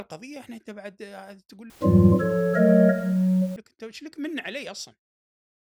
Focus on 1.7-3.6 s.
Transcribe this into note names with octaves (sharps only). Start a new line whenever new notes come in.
F2 G#2 E3 F#3 G3 F4
F3 A4 C#5
F#3 A3 A#4 C#5 D#5
F#3